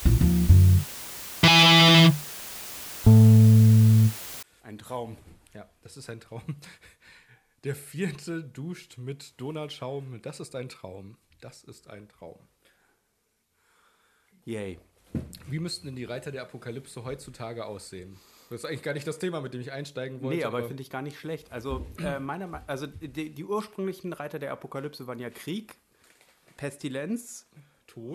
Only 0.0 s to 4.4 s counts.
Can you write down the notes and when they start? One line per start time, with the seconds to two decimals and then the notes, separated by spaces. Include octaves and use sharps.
0.05 A#1 E4
0.21 D#2 F3
0.49 F#2 D3
1.44 E3 G#5
3.06 A2